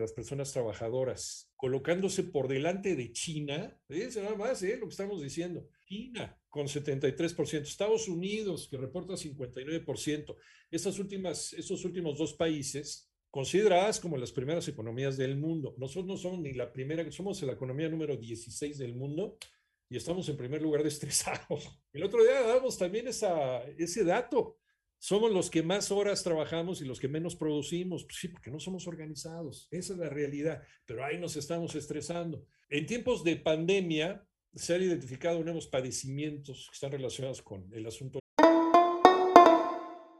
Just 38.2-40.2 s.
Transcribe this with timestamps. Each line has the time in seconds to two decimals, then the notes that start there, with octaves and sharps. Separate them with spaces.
38.39 D#4
38.43 E4
38.74 F4
39.05 F#4
39.36 F4
39.46 E4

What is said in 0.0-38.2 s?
las personas trabajadoras, colocándose por delante de China, es nada más ¿eh? lo que estamos diciendo, China con 73%, Estados Unidos que reporta 59%. Estas últimas, estos últimos dos países consideradas como las primeras economías del mundo. Nosotros no somos ni la primera, somos la economía número 16 del mundo y estamos en primer lugar de estresados. El otro día damos también esa, ese dato. Somos los que más horas trabajamos y los que menos producimos. Pues sí, porque no somos organizados. Esa es la realidad. Pero ahí nos estamos estresando. En tiempos de pandemia, se han identificado nuevos padecimientos que están relacionados con el asunto